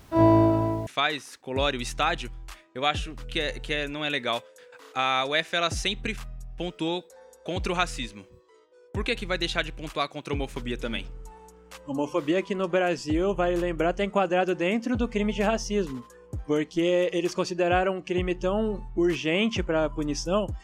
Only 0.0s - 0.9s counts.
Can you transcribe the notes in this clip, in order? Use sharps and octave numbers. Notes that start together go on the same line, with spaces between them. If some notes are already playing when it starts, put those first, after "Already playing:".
A1 E4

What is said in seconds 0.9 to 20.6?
faz, colore o estádio, eu acho que, é, que é- não é legal. A UEFA ela sempre pontuou contra o racismo. Por que, que vai deixar de pontuar contra a homofobia também? Homofobia que no Brasil, vale lembrar, está enquadrado dentro do crime de racismo. Porque eles consideraram um crime tão urgente para punição